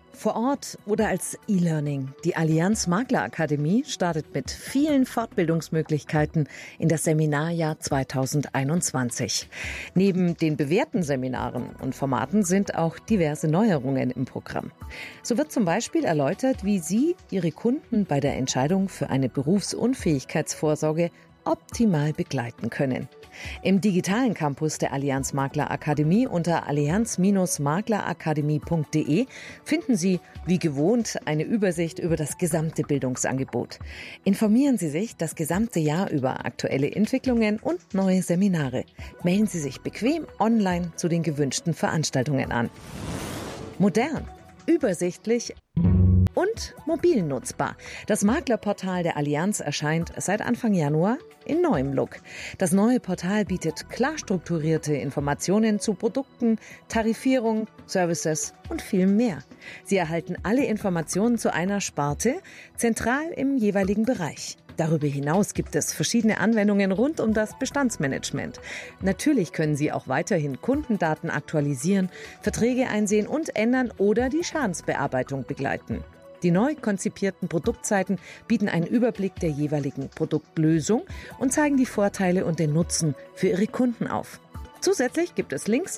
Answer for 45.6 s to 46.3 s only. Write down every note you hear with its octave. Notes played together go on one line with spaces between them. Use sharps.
E3
C#2 F#2 F#3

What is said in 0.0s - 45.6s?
vor Ort oder als E-Learning, die Allianz Makler Akademie startet mit vielen Fortbildungsmöglichkeiten in das Seminarjahr 2021. Neben den bewährten Seminaren und Formaten sind auch diverse Neuerungen im Programm. So wird zum Beispiel erläutert, wie Sie Ihre Kunden bei der Entscheidung für eine Berufsunfähigkeitsvorsorge optimal begleiten können. Im digitalen Campus der Allianz Makler Akademie unter allianz-maklerakademie.de finden Sie, wie gewohnt, eine Übersicht über das gesamte Bildungsangebot. Informieren Sie sich das gesamte Jahr über aktuelle Entwicklungen und neue Seminare. Melden Sie sich bequem online zu den gewünschten Veranstaltungen an. Modern übersichtlich